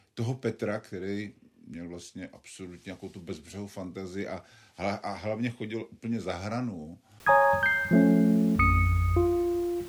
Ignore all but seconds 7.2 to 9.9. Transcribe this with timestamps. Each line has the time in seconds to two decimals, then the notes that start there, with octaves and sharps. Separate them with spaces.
7.26 C#5 G#5 A#5 D#6 G#6
7.63 G6 C7
7.91 F3 A3 C#4
8.59 A1 F2 D#6 C#7
9.16 F4